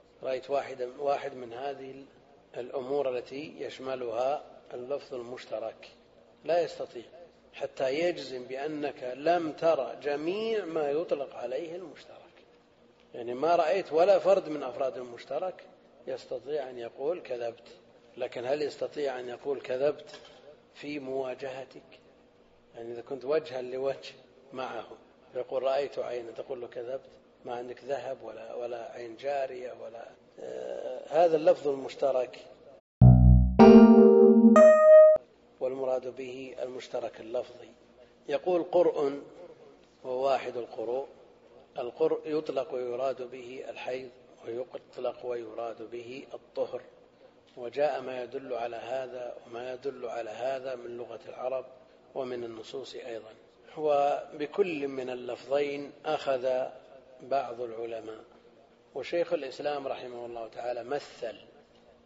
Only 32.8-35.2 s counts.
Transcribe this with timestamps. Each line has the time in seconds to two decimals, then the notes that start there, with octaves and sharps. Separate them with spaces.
33.02 B1
33.59 A3 A#3 G4 A#4
34.56 D#5